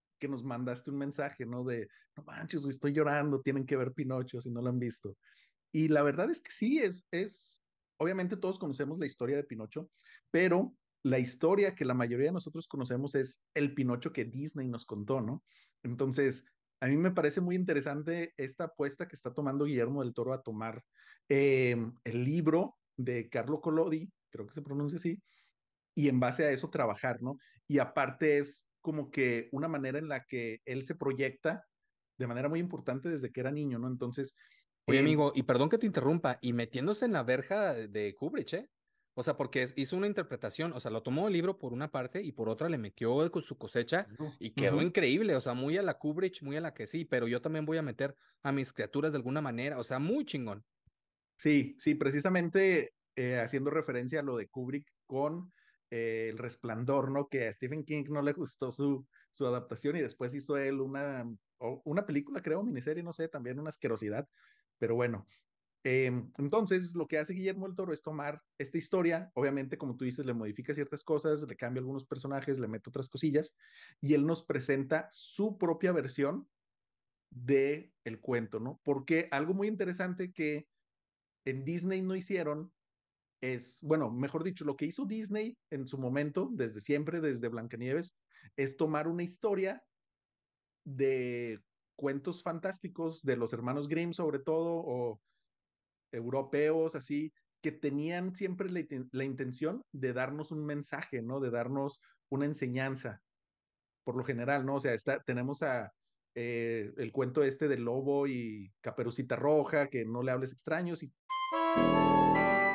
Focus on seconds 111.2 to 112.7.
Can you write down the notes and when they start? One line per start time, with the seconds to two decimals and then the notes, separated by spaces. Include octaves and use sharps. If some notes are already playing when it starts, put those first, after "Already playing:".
111.30 C6
111.52 E4 C#5
111.76 E1
111.94 A4
112.35 G3 B6